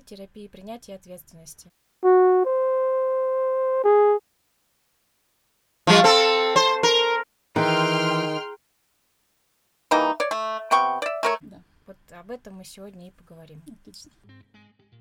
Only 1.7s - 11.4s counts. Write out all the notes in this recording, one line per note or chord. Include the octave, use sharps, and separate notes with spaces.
F#4
C5
G#4
F3 G3
C4 A4
C5
A#4
D#3 E3 G#4 G5 A#5 C6 F6 F#6
E3 G3 A#3 D#4
C#5 D5
A3
C3 B3 G5 C#6
D5 E5
A3 A#4 C#5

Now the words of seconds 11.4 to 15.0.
Да. Вот об этом мы сегодня и поговорим. Отлично.